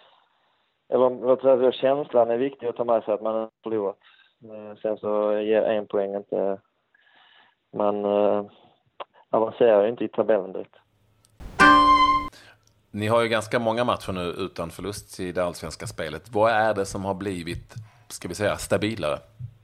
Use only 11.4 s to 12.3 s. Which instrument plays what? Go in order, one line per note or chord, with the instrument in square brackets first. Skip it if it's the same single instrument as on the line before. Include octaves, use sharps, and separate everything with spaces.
[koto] D4 G4 C5 [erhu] C6